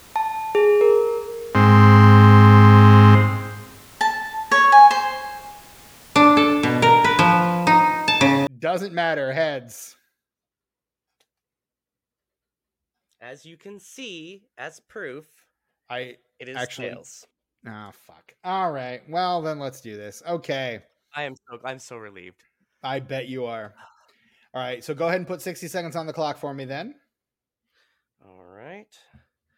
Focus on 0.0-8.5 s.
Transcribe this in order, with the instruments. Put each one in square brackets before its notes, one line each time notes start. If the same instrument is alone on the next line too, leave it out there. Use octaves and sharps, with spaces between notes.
[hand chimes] A5
G#4
A#4
[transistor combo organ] G#2 C4
[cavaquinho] A5
C#5
G#5
C5
[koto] D4
A4
B2
A#4
B4
F3
D#4
A5
C#3